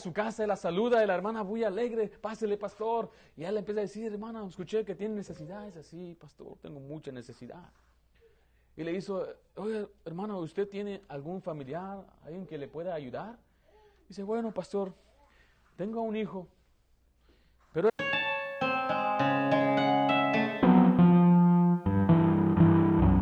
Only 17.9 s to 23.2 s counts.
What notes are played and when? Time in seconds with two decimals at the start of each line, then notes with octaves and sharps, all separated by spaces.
17.99 C#5
18.13 A5
18.61 C4
18.89 G#3
19.19 C#3
19.51 G#3
19.77 F#5
20.09 E5
20.33 A3
20.63 F3 F#3 B3 C4
20.98 F3
21.86 G2
22.09 G2 E3
22.57 G2 E3
22.99 B1 F#2